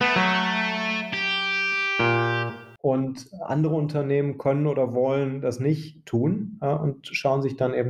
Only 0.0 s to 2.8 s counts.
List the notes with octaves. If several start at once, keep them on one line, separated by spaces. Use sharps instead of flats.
A3 B3
F#3
G4
A#2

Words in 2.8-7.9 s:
Und andere Unternehmen können oder wollen das nicht tun äh, und schauen sich dann eben